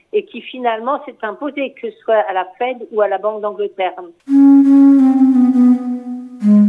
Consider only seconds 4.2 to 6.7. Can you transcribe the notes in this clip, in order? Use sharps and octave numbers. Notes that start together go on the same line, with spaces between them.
C#4
C#4
C4
C4
B3
B3
G#3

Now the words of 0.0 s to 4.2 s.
et qui finalement s'est imposé, que ce soit à la Fed ou à la Banque d'Angleterre.